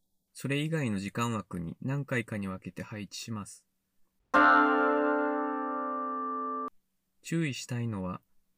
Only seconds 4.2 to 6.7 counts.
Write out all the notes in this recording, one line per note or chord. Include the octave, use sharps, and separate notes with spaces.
C4 D4 A4 F5